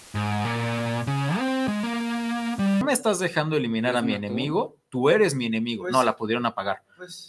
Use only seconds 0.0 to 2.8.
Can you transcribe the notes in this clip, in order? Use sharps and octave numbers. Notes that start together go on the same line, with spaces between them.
G#2
A#2
C#3
C4
G#3
A#3
G3